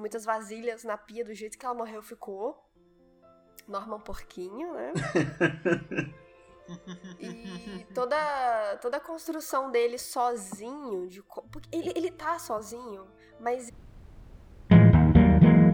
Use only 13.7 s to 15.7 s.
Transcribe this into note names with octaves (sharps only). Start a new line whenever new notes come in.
A2 E3 F3 G#3
D#2
D#2 F#3 G3 A#3
E3 F#3 G#3 A#3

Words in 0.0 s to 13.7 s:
muitas vasilhas na pia, do jeito que ela morreu ficou. Norman Porquinho, né? E toda, toda a construção dele sozinho, de, ele, ele tá sozinho, mas